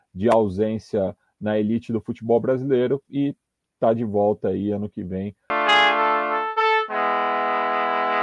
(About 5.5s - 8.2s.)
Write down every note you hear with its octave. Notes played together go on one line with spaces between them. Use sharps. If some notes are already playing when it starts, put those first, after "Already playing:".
Already playing: A3 D4 F4
G#4
A4
A4
A4
G#3 B3 E4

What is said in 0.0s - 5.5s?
de ausência na elite do futebol brasileiro e está de volta aí ano que vem